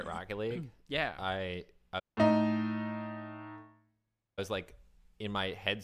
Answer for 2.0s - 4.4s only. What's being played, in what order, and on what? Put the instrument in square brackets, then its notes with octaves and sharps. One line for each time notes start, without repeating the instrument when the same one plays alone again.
[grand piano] A2 D#4